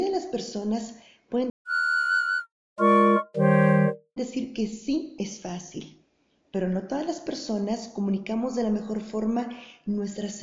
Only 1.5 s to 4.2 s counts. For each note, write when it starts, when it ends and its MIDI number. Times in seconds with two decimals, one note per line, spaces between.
1.68 2.39 89
1.68 2.39 90
2.79 3.15 56
2.79 3.15 65
2.79 3.15 70
2.79 3.18 74
2.79 3.18 85
3.36 3.86 51
3.36 3.86 55
3.36 3.90 67
3.36 3.90 72
3.36 3.90 73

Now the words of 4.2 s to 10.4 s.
decir que sí es fácil, pero no todas las personas comunicamos de la mejor forma nuestras